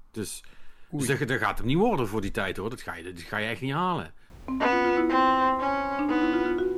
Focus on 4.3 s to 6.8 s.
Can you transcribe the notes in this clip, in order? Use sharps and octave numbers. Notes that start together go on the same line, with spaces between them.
C4
B3 C#4
F4
F4
E4
C4
C#4
D4
B3 D#4
E4
F4
F4
F#4